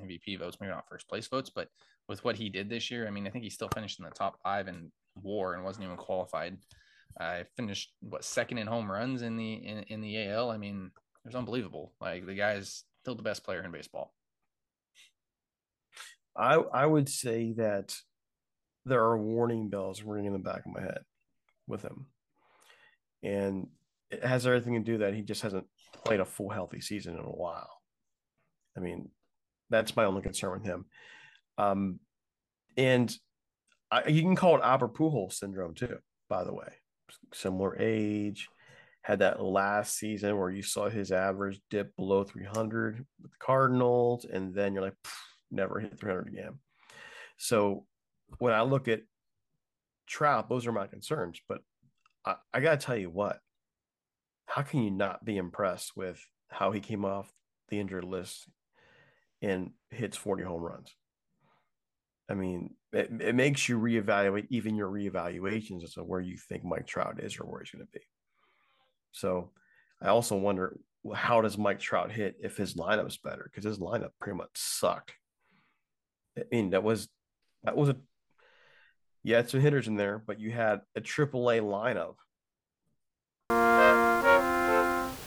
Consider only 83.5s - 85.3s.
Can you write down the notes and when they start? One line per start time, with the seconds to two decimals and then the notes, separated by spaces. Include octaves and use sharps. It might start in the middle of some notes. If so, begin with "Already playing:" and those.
Already playing: A#3 F4
83.77 C5 D#5
84.22 C4 F4 A#4 C#5
84.67 A4 C5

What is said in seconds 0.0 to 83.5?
MVP votes, maybe not first place votes, but with what he did this year, I mean, I think he still finished in the top five in WAR and wasn't even qualified. I finished what second in home runs in the in, in the AL. I mean, it was unbelievable. Like the guy's still the best player in baseball. I I would say that there are warning bells ringing in the back of my head with him. And it has everything to do that he just hasn't played a full healthy season in a while. I mean, that's my only concern with him. Um, and I, you can call it Albert Pujols syndrome too, by the way. Similar age, had that last season where you saw his average dip below 300 with the Cardinals, and then you're like, never hit 300 again. So when I look at Trout, those are my concerns. But I, I got to tell you what, how can you not be impressed with how he came off the injured list and hits 40 home runs? I mean, it, it makes you reevaluate even your reevaluations as to where you think Mike Trout is or where he's going to be. So I also wonder how does Mike Trout hit if his lineup's better? Because his lineup pretty much sucked. I mean, that was that was a yeah, some hitters in there, but you had a triple A lineup